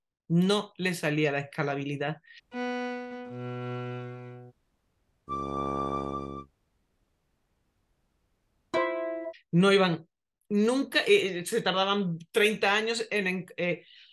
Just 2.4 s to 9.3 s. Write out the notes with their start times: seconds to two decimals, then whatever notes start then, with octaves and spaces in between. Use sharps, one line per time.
2.54 B3
3.29 B2
5.29 C#2 D6
8.74 E4 F4 C5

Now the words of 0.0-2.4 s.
No les salía la escalabilidad.